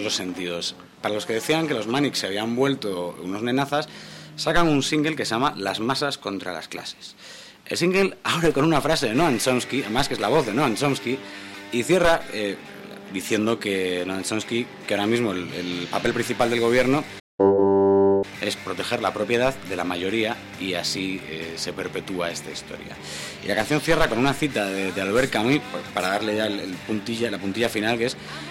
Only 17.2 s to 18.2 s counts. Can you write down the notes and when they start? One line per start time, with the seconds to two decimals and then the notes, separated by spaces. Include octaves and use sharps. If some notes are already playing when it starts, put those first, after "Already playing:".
17.39 G2
17.58 G2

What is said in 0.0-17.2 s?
los sentidos. Para los que decían que los Manics se habían vuelto unos nenazas, sacan un single que se llama Las masas contra las clases. El single abre con una frase de Noam Chomsky, además que es la voz de Noam Chomsky, y cierra eh, diciendo que Noam Chomsky, que ahora mismo el, el papel principal del gobierno